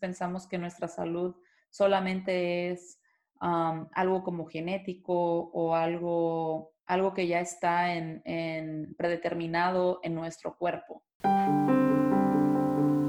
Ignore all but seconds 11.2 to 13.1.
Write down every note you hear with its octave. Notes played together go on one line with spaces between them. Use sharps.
G3 G5
D3
C4
D3
G3
D3
C4
D3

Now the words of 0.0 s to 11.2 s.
pensamos que nuestra salud solamente es algo como genético o algo, algo que ya está en, predeterminado en nuestro cuerpo.